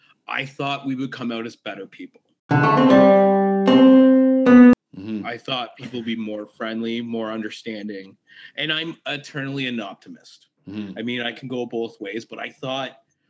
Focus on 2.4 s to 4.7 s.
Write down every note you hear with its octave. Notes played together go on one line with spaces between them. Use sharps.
D3
A3
C4
G3
C4
B3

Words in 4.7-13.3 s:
Mhm. I thought people would be more friendly, more understanding, and I'm eternally an optimist. Mhm. I mean, I can go both ways, but I thought